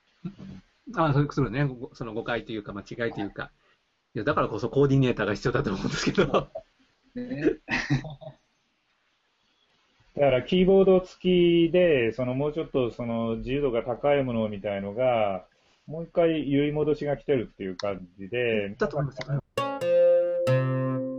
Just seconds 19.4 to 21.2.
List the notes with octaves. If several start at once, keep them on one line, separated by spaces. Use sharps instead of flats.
C#4
F3
C3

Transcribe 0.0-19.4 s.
ああ、そういうことね、ごその誤解というか、間違いというか。いや、だからこそコーディネーターが必要だと思うんですけど。ね、だからキーボード付きで、そのもうちょっとその自由度が高いものみたいのが、もう一回揺り戻しが来てるっていう感じで、だと思いますよ。